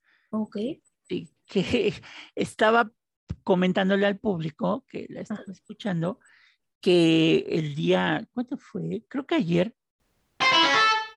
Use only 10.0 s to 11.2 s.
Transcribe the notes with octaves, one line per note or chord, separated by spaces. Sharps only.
C5
E4
C#4
A4